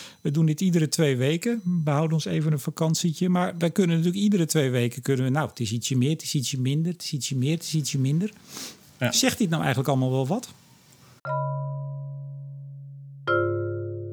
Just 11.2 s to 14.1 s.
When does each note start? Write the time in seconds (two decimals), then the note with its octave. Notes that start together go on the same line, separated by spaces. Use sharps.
11.25 C#3 D#5 B5
13.27 G#2 F4 C5 D5 E6 F6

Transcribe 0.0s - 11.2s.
We doen dit iedere twee weken. We behouden ons even een vakantietje. Maar wij kunnen natuurlijk iedere twee weken kunnen we. Nou, het is ietsje meer, het is ietsje minder, het is ietsje meer, het is ietsje minder. Ja. Zegt dit nou eigenlijk allemaal wel wat?